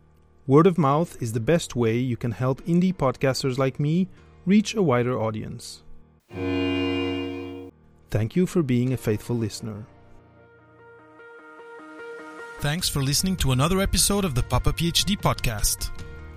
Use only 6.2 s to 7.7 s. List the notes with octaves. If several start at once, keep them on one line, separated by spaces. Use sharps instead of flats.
F#2 F4 A#4